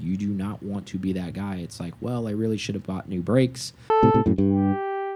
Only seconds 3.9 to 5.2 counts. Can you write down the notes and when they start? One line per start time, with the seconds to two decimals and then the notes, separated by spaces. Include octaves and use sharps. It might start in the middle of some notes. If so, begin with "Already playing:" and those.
Already playing: A4
4.03 A2 C3
4.14 A2 C3
4.26 F#2 A2
4.38 G2
4.51 G4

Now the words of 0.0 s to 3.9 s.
You do not want to be that guy. It's like, well, I really should have bought new brakes.